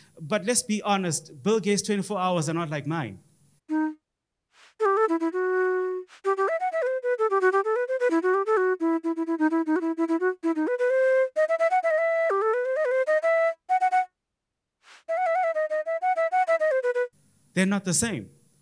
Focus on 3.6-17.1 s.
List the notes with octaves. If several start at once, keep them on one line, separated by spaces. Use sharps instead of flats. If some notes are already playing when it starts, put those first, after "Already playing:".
D#4
A4
G4
A4
E4
E4
F#4
G4
G4
E5
F#5
E5
B4
C5
B4
A4
G4
F#4
G4
A4
B4
C5
B4
E4
F#4
G4
A4
F#4
E4
E4
E4
E4
D#4
E4
D#4
F#4
E4
E4
E4
F#4
E4
D#4
B4
B4
C5
D#5
E5
E5
F#5
E5
D#5
E5
G4
A4
B4
C5
D#5
B4
C5
D#5
E5
F#5
F#5
F#5
E5
F#5
E5
F#5
E5
D#5
D#5
E5
F#5
E5
F#5
E5
D#5
C5
B4
B4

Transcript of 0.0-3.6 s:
But let's be honest, Bill Gates' 24 hours are not like mine.